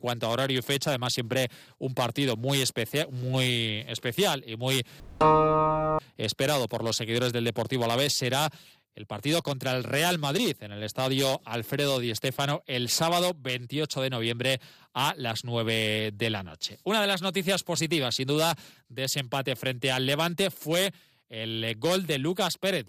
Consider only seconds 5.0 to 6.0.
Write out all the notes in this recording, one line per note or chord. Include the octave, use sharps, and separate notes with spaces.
D#3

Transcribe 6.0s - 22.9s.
esperado por los seguidores del Deportivo Alavés será el partido contra el Real Madrid en el estadio Alfredo Di Stéfano el sábado 28 de noviembre a las 9 de la noche. Una de las noticias positivas, sin duda, de ese empate frente al Levante fue el gol de Lucas Pérez.